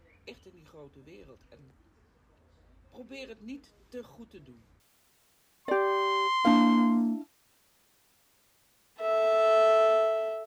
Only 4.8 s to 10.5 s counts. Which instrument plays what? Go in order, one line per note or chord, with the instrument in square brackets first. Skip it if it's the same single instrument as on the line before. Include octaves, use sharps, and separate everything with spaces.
[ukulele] G4 D5 [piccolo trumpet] C6
[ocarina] A#3 [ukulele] D4 E4 F5
[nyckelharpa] A4 E5